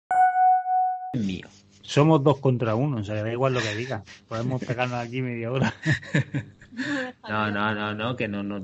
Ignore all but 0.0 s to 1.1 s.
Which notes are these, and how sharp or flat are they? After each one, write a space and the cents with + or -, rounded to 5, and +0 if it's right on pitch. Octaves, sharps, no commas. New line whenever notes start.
F#5 +0